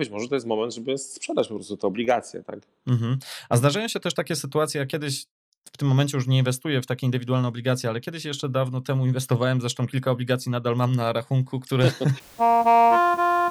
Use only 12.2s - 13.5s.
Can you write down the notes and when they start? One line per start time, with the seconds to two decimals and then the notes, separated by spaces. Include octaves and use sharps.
12.40 A#3
12.65 A#3
12.91 F4
13.18 F4